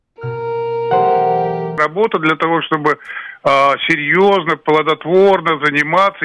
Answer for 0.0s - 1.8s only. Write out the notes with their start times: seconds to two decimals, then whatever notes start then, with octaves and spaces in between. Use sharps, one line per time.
0.21 B2 A#4 F6
0.91 E3 F#3 A3 G4 C5 F#5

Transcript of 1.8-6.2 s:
работа для того, чтобы серьезно, плодотворно заниматься